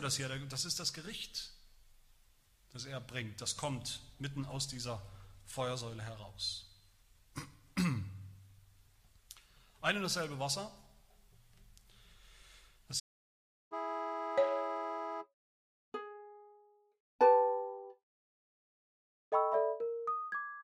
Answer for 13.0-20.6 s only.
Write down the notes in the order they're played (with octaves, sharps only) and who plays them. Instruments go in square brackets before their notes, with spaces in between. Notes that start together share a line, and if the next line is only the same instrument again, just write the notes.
[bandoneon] E4 G#4
[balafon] C#5
[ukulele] G#4
G4 B4 A5
[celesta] A4 D#5 G5 B5 C#6 E6
A4 D5 E5 B5
A#4
D#6
D6 G#6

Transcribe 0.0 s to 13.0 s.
das Heer der Ägypter. Das ist das Gericht, das er bringt. Das kommt mitten aus dieser Feuersäule heraus. Ein und dasselbe Wasser, das